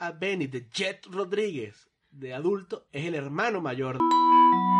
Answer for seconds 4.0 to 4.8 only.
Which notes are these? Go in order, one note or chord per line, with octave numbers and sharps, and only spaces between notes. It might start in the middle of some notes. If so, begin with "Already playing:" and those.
Already playing: B3 E4 B5
E4 B5
B3
F#3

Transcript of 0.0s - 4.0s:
a Benny de Jet Rodríguez de adulto es el hermano mayor